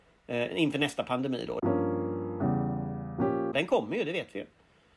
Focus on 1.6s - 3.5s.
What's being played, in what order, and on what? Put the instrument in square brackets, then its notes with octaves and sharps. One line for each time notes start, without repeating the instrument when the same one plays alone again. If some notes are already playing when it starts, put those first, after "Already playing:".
[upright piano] G2 F3 A#3 C#4
E2 C#3 G3
A#2 F3 C#4 G4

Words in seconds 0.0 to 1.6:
eh, inför nästa pandemi då.